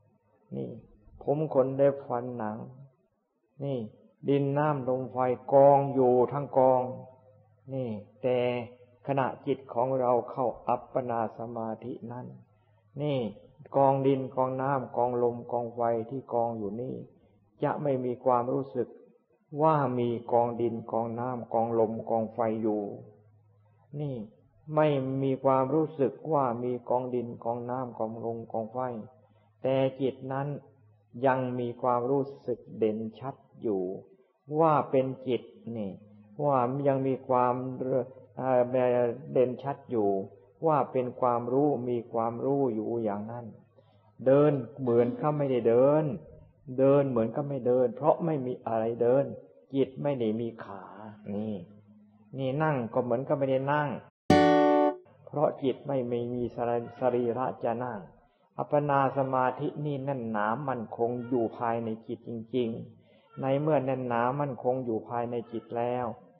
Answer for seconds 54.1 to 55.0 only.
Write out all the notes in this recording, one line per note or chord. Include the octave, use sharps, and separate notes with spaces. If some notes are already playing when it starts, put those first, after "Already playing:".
D4 F#4 A4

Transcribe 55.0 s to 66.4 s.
เพราะจิตไม่ไม่มีสรีระจะนั่งอัปปนาสมาธินี่แน่นหนามันคงอยู่ภายในจิตจริงๆ ในเมื่อแน่นหนามันคงอยู่ภายในจิตแล้ว